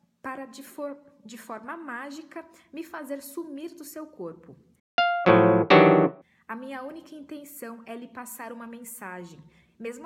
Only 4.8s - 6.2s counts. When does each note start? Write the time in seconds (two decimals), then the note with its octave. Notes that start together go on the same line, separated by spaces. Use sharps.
4.98 F5
5.26 A2 F3 F#3
5.70 D#3 E3 F#3 D4 F#4 G4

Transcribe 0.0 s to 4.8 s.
para de, for, de forma mágica me fazer sumir do seu corpo.